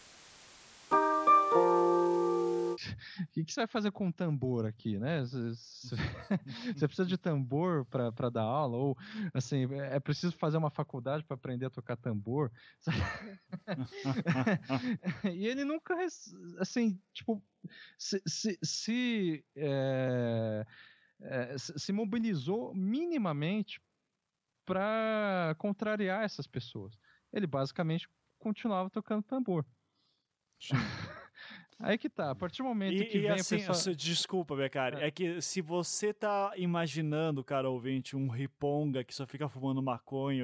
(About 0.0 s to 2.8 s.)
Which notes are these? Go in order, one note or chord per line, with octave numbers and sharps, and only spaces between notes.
D#4 G4
D5
F3 A#4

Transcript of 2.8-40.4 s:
que, que, você vai fazer com um tambor aqui, né? Você precisa de tambor para dar aula, ou, assim, é preciso fazer uma faculdade para aprender a tocar tambor. e ele nunca, assim, tipo, se, se, se, é, é, se mobilizou minimamente para contrariar essas pessoas. Ele basicamente continuava tocando tambor. Aí que tá, a partir do momento e, que e vem assim, a pessoa... Desculpa, Becari, é. é que se você tá imaginando, cara ouvinte, um riponga que só fica fumando maconha